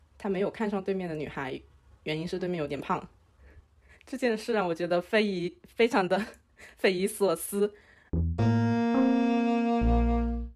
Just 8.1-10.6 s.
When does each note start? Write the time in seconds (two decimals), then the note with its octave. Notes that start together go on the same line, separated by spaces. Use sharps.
8.13 E2
8.39 A2 A#3
8.94 C4
9.81 A#1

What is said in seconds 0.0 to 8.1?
他没有看上对面的女孩，原因是对面有点胖。这件事让我觉得非遗非常的匪夷所思，